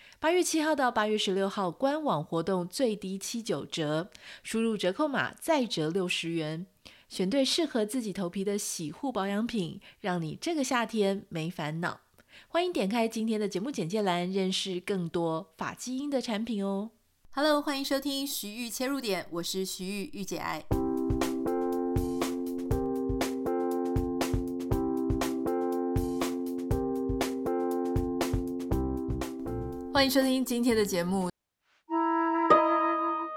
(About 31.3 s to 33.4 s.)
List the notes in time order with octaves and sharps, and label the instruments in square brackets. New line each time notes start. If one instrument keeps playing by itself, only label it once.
[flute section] E4 A#5
[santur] D#5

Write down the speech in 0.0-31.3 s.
八月七号到八月十六号，官网活动最低七九折，输入折扣码再折六十元，选对适合自己头皮的洗护保养品，让你这个夏天没烦恼。欢迎点开今天的节目简介栏，认识更多发基因的产品哦。Hello，欢迎收听徐玉切入点，我是徐玉，御姐爱。欢迎收听今天的节目。